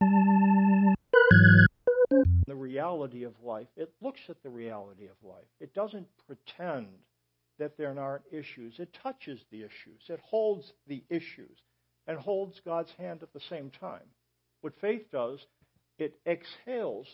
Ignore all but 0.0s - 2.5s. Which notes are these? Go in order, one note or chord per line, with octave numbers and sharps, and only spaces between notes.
G3 A5
A#4 B4 B5 F#6
G#2 E3 F#3 F#6 G#6
B4
C#4 C5
F2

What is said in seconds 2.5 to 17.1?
the reality of life, it looks at the reality of life. It doesn't pretend that there aren't issues, it touches the issues, it holds the issues, and holds God's hand at the same time. What faith does it exhales